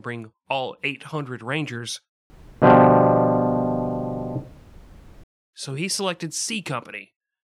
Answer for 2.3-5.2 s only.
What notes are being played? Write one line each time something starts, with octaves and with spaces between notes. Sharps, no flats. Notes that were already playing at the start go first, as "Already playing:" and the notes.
B2 D3 F3 G3